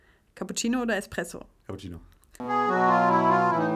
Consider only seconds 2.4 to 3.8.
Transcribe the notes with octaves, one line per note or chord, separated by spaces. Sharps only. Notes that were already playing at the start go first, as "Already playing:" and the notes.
Already playing: B2
G#4
B2 F#3 F#4
F4
E4
F4
A2 E3 E4
D#4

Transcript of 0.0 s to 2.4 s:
Cappuccino oder Espresso? Cappuccino.